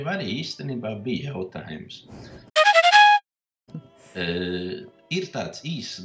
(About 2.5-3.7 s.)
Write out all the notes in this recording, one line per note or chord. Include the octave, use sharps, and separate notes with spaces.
D#5
G#5
E5
F5
G#5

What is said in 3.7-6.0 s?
Uh, ir tāds īsts